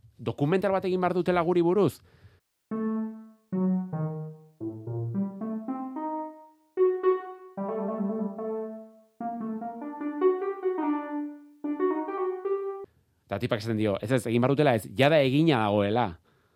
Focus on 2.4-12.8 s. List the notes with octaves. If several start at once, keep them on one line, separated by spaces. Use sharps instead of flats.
A3
F#3
D#3
A2
A#2
G3
A3
C4
D#4
F#4
F#4
G3
A3
G3
A3
G3
A3
G3
A3
A#3
A3
A#3
D4
D4
F#4
G4
F#4
D#4
D4
D4
F#4
D#4
G4
F#4
G4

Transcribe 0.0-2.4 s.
Dokumental bat egin behar dutela guri buruz?